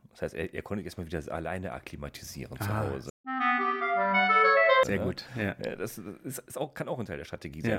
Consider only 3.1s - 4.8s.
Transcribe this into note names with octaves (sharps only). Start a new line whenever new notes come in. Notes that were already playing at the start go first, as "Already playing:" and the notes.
C4
B3
G4
F5
G3
F#5
A4
C#5
E5
C5